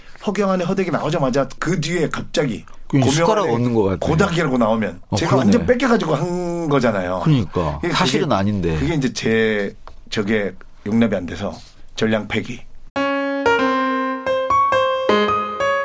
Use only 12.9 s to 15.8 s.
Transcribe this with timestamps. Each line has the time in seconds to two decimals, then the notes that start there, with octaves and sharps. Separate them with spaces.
12.96 C#4
13.46 A#4
13.59 C4
14.26 C5
14.50 C#6
14.72 C5
15.09 G#3
15.28 D#6
15.60 C#5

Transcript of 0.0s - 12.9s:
허경환의 허덕이 나오자마자 그 뒤에 갑자기 숟가락 얻는 것 같아요. 고닥이라고 나오면 어, 제가 그러네. 완전 뺏겨가지고 한 거잖아요. 그러니까 사실은 아닌데 그게 이제 제 저게 용납이 안 돼서 전량 폐기.